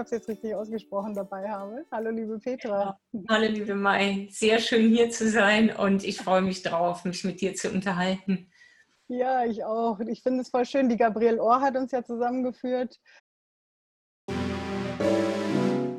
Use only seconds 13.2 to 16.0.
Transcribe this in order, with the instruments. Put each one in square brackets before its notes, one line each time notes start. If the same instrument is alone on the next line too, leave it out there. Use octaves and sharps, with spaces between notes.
[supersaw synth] F2 B2 G3
[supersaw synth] G#2 G3 E4 [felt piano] A4 C#5 D5
[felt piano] C#3 F#3 B3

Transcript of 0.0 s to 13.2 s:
es jetzt richtig ausgesprochen, dabei habe. Hallo liebe Petra. Ja, hallo liebe Mai, sehr schön hier zu sein und ich freue mich drauf, mich mit dir zu unterhalten. Ja, ich auch. Ich finde es voll schön. Die Gabrielle Ohr hat uns ja zusammengeführt.